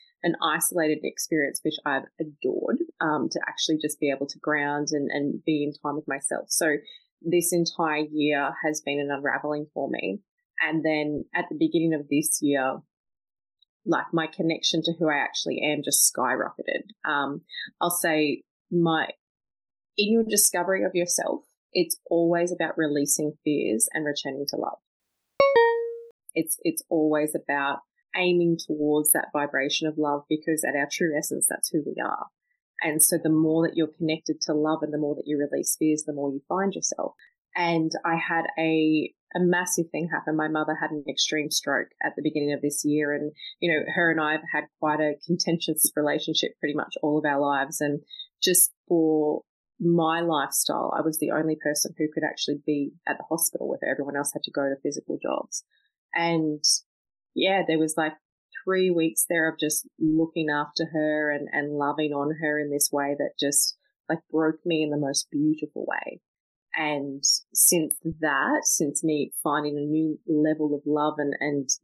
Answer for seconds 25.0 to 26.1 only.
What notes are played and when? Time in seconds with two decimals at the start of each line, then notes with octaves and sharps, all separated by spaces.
25.40 C#5
25.56 A#4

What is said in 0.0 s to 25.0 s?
an isolated experience, which I've adored. Um, to actually just be able to ground and and be in time with myself. So this entire year has been an unraveling for me, and then at the beginning of this year. Like my connection to who I actually am just skyrocketed. Um, I'll say my, in your discovery of yourself, it's always about releasing fears and returning to love.